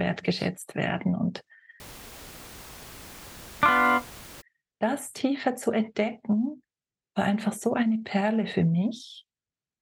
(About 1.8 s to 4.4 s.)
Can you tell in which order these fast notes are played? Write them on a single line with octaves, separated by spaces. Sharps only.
D4 F4 B3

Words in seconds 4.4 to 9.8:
das tiefer zu entdecken, war einfach so eine Perle für mich,